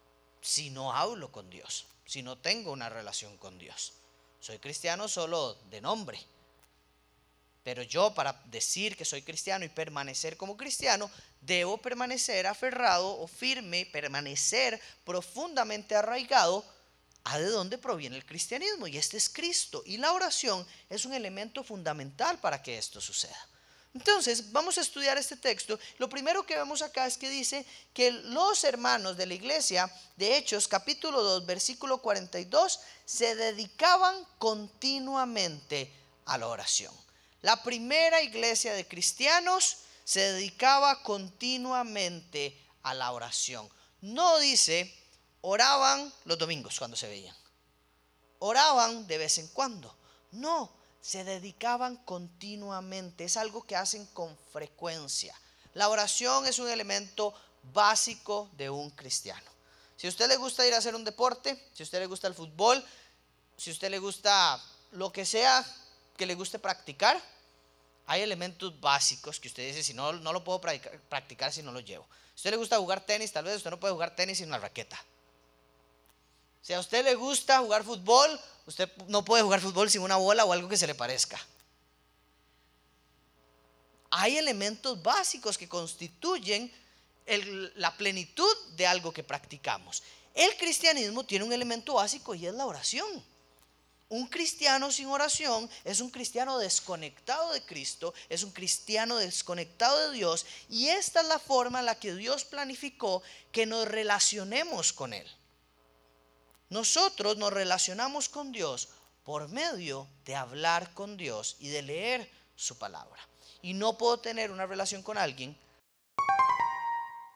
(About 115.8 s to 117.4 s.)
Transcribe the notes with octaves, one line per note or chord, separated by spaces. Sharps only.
C#6
G5
C6
B5
A#5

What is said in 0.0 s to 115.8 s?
si no hablo con Dios si no tengo una relación con Dios. Soy cristiano solo de nombre. Pero yo para decir que soy cristiano y permanecer como cristiano, debo permanecer aferrado o firme, permanecer profundamente arraigado a de dónde proviene el cristianismo. Y este es Cristo. Y la oración es un elemento fundamental para que esto suceda. Entonces, vamos a estudiar este texto. Lo primero que vemos acá es que dice que los hermanos de la iglesia de Hechos, capítulo 2, versículo 42, se dedicaban continuamente a la oración. La primera iglesia de cristianos se dedicaba continuamente a la oración. No dice oraban los domingos cuando se veían. Oraban de vez en cuando. No, se dedicaban continuamente. Es algo que hacen con frecuencia. La oración es un elemento básico de un cristiano. Si a usted le gusta ir a hacer un deporte, si a usted le gusta el fútbol, si a usted le gusta lo que sea que le guste practicar, hay elementos básicos que usted dice, si no, no lo puedo practicar, si no lo llevo. Si a usted le gusta jugar tenis, tal vez usted no puede jugar tenis sin una raqueta. Si a usted le gusta jugar fútbol, usted no puede jugar fútbol sin una bola o algo que se le parezca. Hay elementos básicos que constituyen la plenitud de algo que practicamos. El cristianismo tiene un elemento básico y es la oración. Un cristiano sin oración es un cristiano desconectado de Cristo, es un cristiano desconectado de Dios y esta es la forma en la que Dios planificó que nos relacionemos con Él. Nosotros nos relacionamos con Dios por medio de hablar con Dios y de leer su palabra. Y no puedo tener una relación con alguien